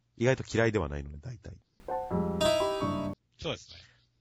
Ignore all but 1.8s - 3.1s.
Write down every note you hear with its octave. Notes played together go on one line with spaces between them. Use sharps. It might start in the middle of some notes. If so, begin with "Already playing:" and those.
C5 F#5 A5
F2 G3 G#3
D#4 E4
G4 B5
F#1 G2 C#6